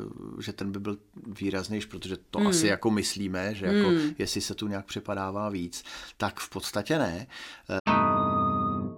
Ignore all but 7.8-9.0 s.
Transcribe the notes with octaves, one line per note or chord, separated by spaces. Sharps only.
E2 G2 C3 A3 D#4 B4 D#6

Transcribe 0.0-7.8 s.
že ten by byl výraznější, protože to mm. asi jako myslíme, že jako mm. jestli se tu nějak přepadává víc, tak v podstatě ne.